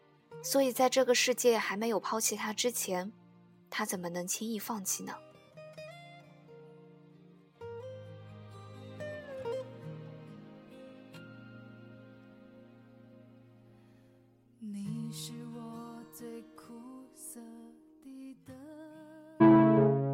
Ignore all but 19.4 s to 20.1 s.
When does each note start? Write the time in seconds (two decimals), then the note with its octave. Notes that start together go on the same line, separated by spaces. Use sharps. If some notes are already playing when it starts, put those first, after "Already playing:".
Already playing: C#3 A3 E4
19.50 A3
19.77 C#3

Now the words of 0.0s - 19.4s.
所以在这个世界还没有抛弃他之前，他怎么能轻易放弃呢？你是我最苦涩的等